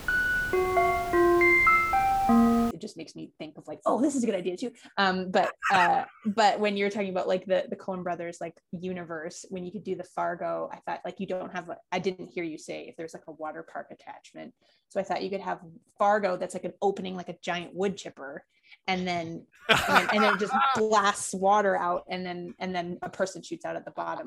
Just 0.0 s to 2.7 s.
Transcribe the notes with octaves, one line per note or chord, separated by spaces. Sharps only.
F#6
F#4
F5
F4
C7
E6
G5
A#3